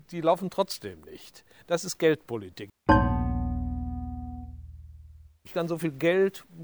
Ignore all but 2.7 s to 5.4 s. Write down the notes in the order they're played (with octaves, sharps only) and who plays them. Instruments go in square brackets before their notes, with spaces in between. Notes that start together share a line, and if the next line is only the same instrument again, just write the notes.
[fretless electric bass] D#1 A#1 [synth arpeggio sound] G#2 G6 [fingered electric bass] B3 [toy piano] C#5 A5 C6